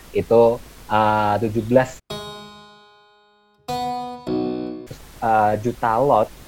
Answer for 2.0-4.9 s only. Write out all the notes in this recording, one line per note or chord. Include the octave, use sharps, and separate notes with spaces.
G#3
B3
B1